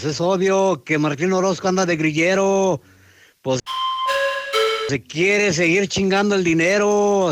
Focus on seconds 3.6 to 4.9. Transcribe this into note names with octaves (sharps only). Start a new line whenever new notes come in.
C6
C#5
A4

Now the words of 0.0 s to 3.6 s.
es obvio que Martín Orozco anda de grillero. Pues